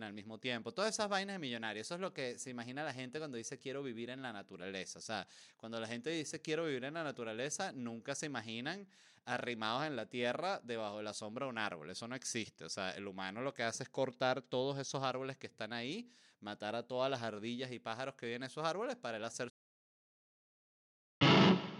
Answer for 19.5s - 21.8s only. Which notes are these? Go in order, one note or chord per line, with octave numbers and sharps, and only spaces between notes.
C#3 E3 F#3 G3 A3